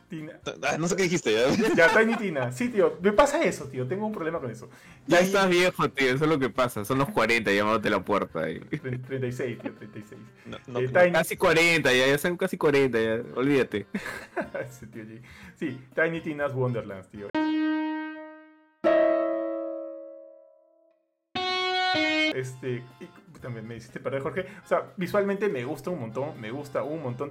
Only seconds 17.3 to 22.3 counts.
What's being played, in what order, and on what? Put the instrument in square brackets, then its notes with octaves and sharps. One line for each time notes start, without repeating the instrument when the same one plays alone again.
[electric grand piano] D#4
[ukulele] E4 C#5 D#5 E5
[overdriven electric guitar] F#4
D#4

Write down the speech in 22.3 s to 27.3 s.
Este. también me hiciste perder, Jorge. O sea, visualmente me gusta un montón. Me gusta un montón.